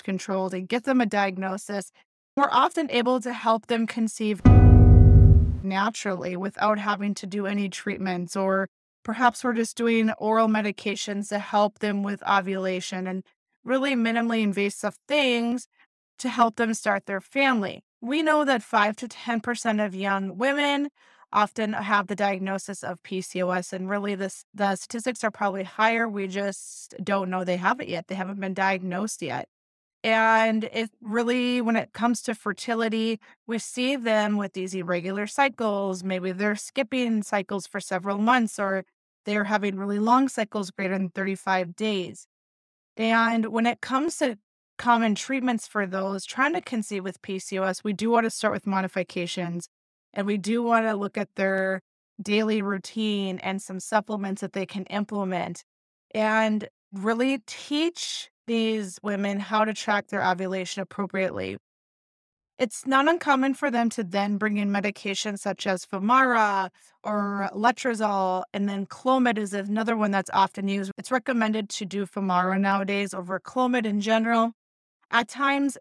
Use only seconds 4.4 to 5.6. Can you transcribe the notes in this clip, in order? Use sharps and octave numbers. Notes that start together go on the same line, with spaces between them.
D1 G1 D#2 B3